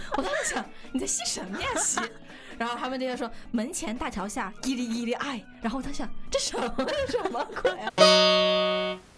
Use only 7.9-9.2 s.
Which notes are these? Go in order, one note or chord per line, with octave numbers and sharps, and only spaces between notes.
F#3 D#5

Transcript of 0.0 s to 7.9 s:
我当时想你在吸什么呀吸？然后他们就在说门前大桥下一哩一哩爱，然后他想这什么什么鬼啊？